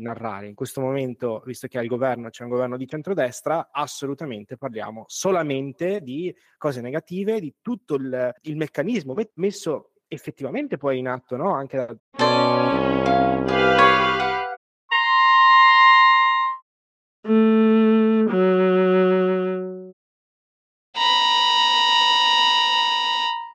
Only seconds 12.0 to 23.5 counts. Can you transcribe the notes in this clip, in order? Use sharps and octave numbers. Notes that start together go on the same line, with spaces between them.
B2 C#4 A4 C5 D5
C2
F5
G4 G#4 B4 F5
C#5
F#5
A#5 C6
A3
F#3
A#5 B5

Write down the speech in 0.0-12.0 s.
narrare. In questo momento, visto che al governo c'è un governo di centrodestra, assolutamente parliamo solamente di cose negative, di tutto il, il meccanismo messo effettivamente poi in atto no? anche da,